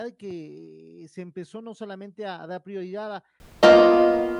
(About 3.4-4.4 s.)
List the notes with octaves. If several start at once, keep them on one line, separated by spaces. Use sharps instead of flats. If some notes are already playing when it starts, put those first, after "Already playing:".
A#3 B3 F4 D#5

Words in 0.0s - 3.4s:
de que se empezó no solamente a, a dar prioridad a,